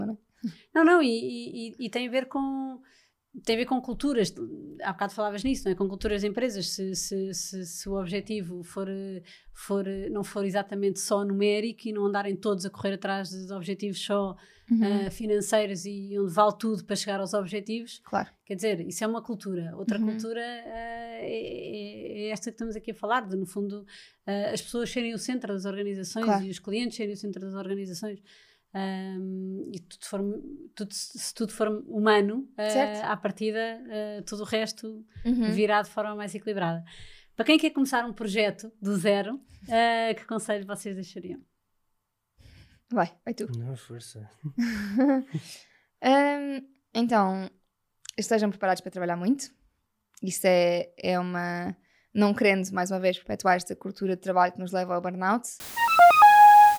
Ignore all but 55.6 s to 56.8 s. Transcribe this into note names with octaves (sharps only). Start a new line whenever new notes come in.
A#5
E6
F5
D#6
G#5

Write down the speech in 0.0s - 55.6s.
não é? Não, não, e- e tem a ver com tem a ver com culturas, há bocado falavas nisso, não é? Com culturas de empresas, se, se, se, se o objetivo for, for, não for exatamente só numérico e não andarem todos a correr atrás de objetivos só Uhum. ah, financeiros e onde vale tudo para chegar aos objetivos, Claro. quer dizer, isso é uma cultura. Outra Uhum. cultura ah, é, é- esta que estamos aqui a falar, de no fundo ah, as pessoas serem o centro das organizações Claro. e os clientes serem o centro das organizações. Um, e tudo for, tudo, se tudo for humano, uh, à partida, uh, tudo o resto Uhum. virá de forma mais equilibrada. Para quem quer começar um projeto do zero, uh, que conselho vocês deixariam? Vai, vai tu. Não, força. Hum, então, estejam preparados para trabalhar muito. Isso é, é uma. Não querendo, mais uma vez, perpetuar esta cultura de trabalho que nos leva ao burnout,